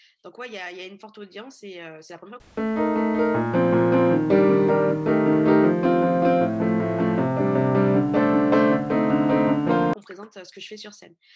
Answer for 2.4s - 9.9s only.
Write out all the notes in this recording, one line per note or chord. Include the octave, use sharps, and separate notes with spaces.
A3
D#4 A#4
A3
D#4 A#4
A#2
F3 C4
A#2
F3 C4
D#3
G3 D4 G4 A#4
D#3
G3 D4 G4 A#4
D#3
A3 D#4 G4 A#4
D#3
A3 D#4 G4 A#4
F3
C4 F4
F3
C4 F4
A2
F3 A3
A2
F3 A3
C3
G3 D4
C3
G3 D4
D3
A3 D4 A4 C5
D3
A3 D4 A4 C5
D3
A3 C4 D#4
D3
A3 C4 D#4
D3
F3 A#3 F4 C5